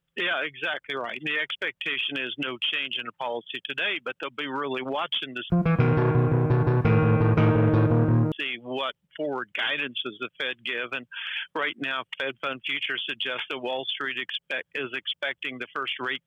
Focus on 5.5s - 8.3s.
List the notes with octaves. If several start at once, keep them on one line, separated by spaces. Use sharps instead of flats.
F3
E3
B2 D#3
B2
B2
B2
B2
B2
A2 D#3
A2
A2
A2 D#3
A2
A2
A#2
A#2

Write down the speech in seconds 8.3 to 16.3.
see what forward guidance does the Fed give. And right now, Fed Fund futures suggest that Wall Street expect, is expecting the first rate